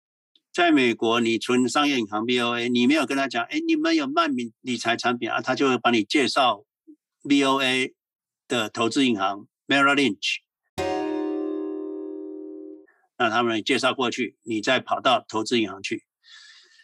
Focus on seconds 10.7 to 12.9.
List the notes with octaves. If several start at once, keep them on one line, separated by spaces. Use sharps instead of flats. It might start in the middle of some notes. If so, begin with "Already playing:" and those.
D#4 F4 G4 C5 C#5 F#5